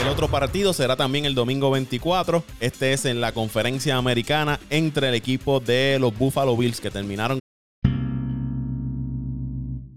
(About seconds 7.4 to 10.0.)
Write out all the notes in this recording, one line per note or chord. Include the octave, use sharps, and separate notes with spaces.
B1 C3 G3 A#3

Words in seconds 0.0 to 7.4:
El otro partido será también el domingo 24. Este es en la conferencia americana entre el equipo de los Buffalo Bills que terminaron